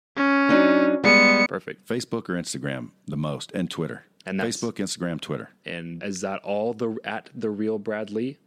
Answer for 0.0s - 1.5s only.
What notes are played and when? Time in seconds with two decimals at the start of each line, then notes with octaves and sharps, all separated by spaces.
0.16 C#4
0.49 F#3 D4 D#4
1.04 G3 G#3 B3 G#4 C#7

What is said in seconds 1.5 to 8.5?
Perfect. Facebook or Instagram the most, and Twitter. And that's- Facebook, Instagram, Twitter. And is that all the at the real Brad Lea?